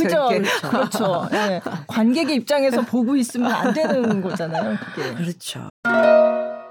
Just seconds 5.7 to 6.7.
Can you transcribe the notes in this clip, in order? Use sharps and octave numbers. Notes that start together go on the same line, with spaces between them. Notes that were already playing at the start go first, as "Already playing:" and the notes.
A#3 F#4 B4 D#5 E5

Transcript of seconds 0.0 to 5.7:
그죠. 이렇게. 그렇죠. 예. 관객의 입장에서 보고 있으면 안 되는 거잖아요. 그게. 그렇죠.